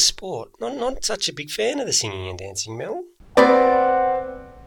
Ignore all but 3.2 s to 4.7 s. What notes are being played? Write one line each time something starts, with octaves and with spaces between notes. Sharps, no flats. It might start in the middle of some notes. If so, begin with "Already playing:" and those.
B3 C4 B4 D5 F#5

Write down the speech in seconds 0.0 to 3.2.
sport. Not not such a big fan of the singing and dancing, Mel.